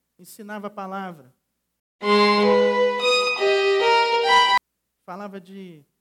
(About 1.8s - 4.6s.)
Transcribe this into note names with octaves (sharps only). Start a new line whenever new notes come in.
G#3 C6
B4
D#6
G4 D#5
A#4
G5 B5